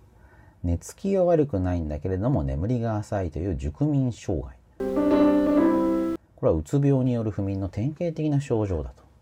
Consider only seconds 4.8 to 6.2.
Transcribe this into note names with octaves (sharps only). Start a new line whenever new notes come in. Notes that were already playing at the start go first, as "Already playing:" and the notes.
Already playing: G3 C4 G4
D4
G3 C4 D4 G4
D4
G3 C4 E4 G4